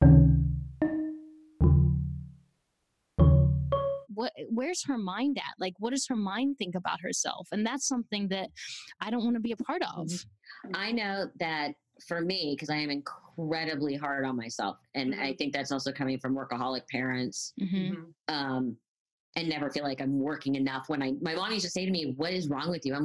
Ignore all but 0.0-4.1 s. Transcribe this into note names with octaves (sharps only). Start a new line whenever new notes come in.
C#2 C3 D#3 C#4
D#4
D#2 C#3 F3
D#2 C#3 F3 C#5
C#5